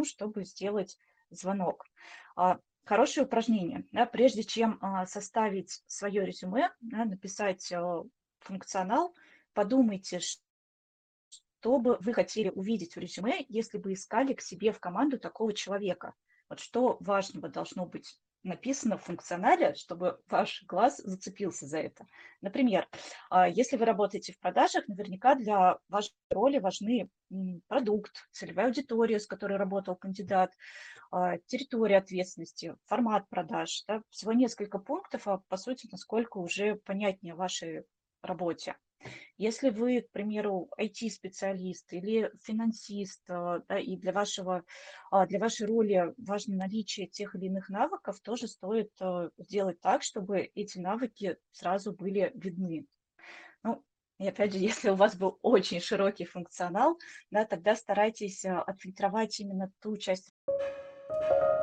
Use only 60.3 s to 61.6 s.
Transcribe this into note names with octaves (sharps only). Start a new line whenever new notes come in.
C#5
D#5
D#5
C#5 F5
D#5